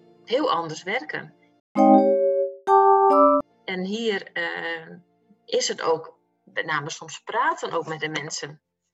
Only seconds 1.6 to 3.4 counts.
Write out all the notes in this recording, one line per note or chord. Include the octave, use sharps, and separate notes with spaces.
G#3 C4 D#4 C#5 D#5 G5
G4 C#5
G4 G5 A5 D6
C#4 D5 B5 D6 E6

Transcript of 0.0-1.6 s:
heel anders werken.